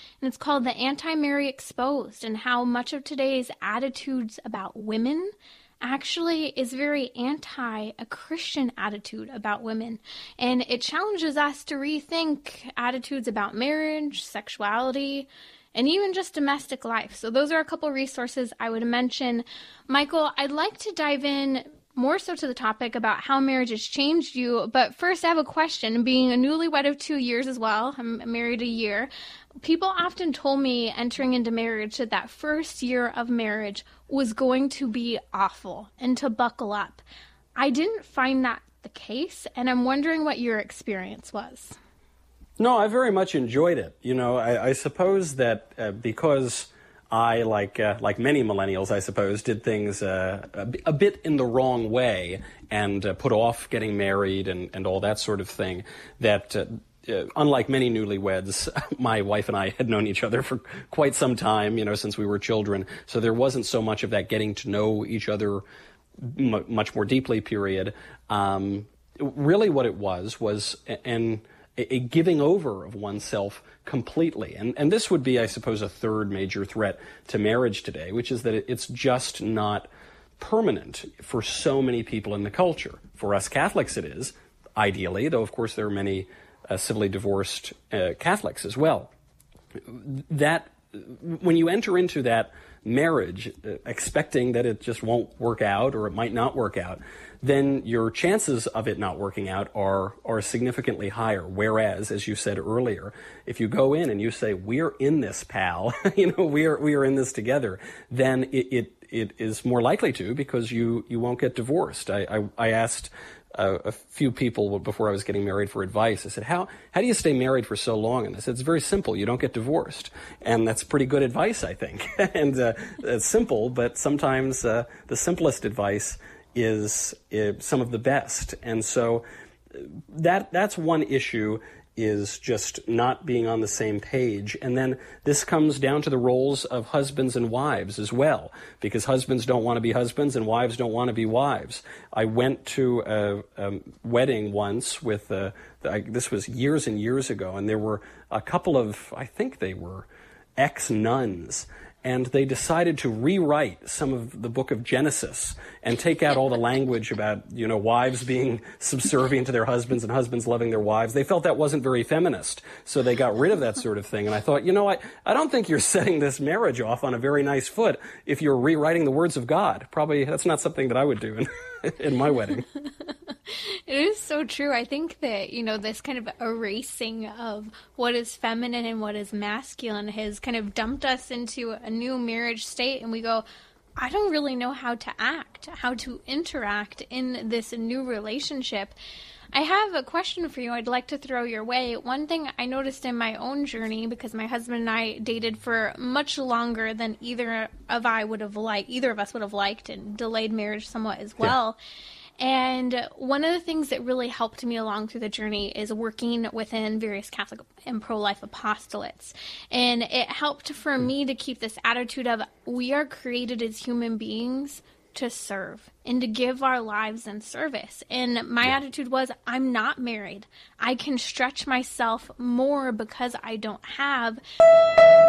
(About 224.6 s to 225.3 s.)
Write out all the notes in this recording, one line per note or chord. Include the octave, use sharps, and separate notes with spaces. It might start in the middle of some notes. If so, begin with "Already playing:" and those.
Already playing: E5
E5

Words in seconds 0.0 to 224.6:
and it's called The Anti Mary Exposed, and how much of today's attitudes about women actually is very anti a Christian attitude about women. And it challenges us to rethink attitudes about marriage, sexuality, and even just domestic life. So those are a couple resources I would mention. Michael, I'd like to dive in more so to the topic about how marriage has changed you. But first, I have a question. Being a newlywed of two years as well, I'm married a year. People often told me entering into marriage that that first year of marriage was going to be awful and to buckle up. I didn't find that the case, and I'm wondering what your experience was. No, I very much enjoyed it. You know, I, I suppose that uh, because I, like uh, like many millennials, I suppose, did things uh, a, a, bit in the wrong way and uh, put off getting married and, and all that sort of thing. That uh, uh, unlike many newlyweds, my wife and I had known each other for quite some time, you know, since we were children. So there wasn't so much of that getting to know each other m- much more deeply period. Um, really, what it was was an a, giving over of oneself completely. And, and this would be, I suppose, a third major threat to marriage today, which is that it's just not permanent for so many people in the culture. For us Catholics, it is, ideally, though, of course, there are many uh, civilly divorced uh, Catholics as well. That, when you enter into that marriage, uh, expecting that it just won't work out or it might not work out, then your chances of it not working out are are significantly higher. Whereas, as you said earlier, if you go in and you say, "We're in this, pal," you know, we are we are in this together, then it, it it is more likely to because you you won't get divorced. I I, I asked a, few people before I was getting married for advice. I said, how, how do you stay married for so long? And they said, it's very simple. You don't get divorced. And that's pretty good advice, I think. and uh, it's simple, but sometimes uh, the simplest advice is, is uh, some of the best. And so uh, that, that's one issue is just not being on the same page. And then this comes down to the roles of husbands and wives as well, because husbands don't want to be husbands and wives don't want to be wives. I went to a, a wedding once with, a, I, this was years and years ago, and there were a couple of, I think they were ex nuns and they decided to rewrite some of the book of Genesis and take out all the language about, you know, wives being subservient to their husbands and husbands loving their wives. They felt that wasn't very feminist, so they got rid of that sort of thing. And I thought, you know, I, I don't think you're setting this marriage off on a very nice foot if you're rewriting the words of God. Probably that's not something that I would do in, my wedding. It is so true. I think that, you know, this kind of erasing of what is feminine and what is masculine has kind of dumped us into a new marriage state, and we go, I don't really know how to act, how to interact in this new relationship. I have a question for you I'd like to throw your way. One thing I noticed in my own journey, because my husband and I dated for much longer than either of I would have liked, either of us would have liked, and delayed marriage somewhat as well. Yeah and one of the things that really helped me along through the journey is working within various Catholic and pro life apostolates. And it helped for hmm. me to keep this attitude of we are created as human beings to serve and to give our lives in service. And my yeah. attitude was, I'm not married. I can stretch myself more because I don't have